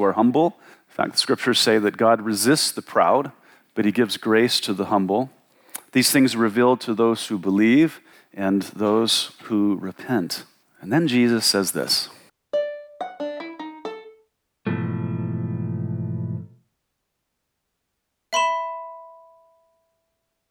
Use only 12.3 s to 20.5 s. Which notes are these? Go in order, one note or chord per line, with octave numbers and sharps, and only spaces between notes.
D5
F#5
D4
E4
D#4
A4
G#2 B2 E3 F3 A3
E5 B5 C6 E7